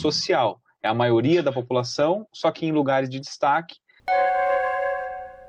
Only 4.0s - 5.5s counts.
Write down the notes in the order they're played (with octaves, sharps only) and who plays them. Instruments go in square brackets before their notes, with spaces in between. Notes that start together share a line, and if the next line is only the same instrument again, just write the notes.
[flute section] C5 C#5 [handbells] F#5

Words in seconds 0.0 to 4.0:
social. É a maioria da população, só que em lugares de destaque